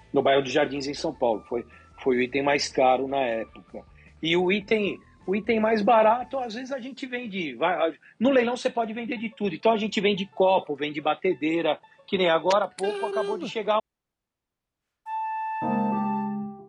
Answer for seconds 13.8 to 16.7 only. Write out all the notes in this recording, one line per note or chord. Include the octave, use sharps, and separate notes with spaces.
A5
C#3 G#3 A#3 C4 D#4
G4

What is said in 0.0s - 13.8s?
No bairro dos Jardins, em São Paulo. Foi, foi o item mais caro na época. E o item, o item mais barato, às vezes a gente vende. Vai, no leilão você pode vender de tudo. Então a gente vende copo, vende batedeira, que nem agora há pouco acabou de chegar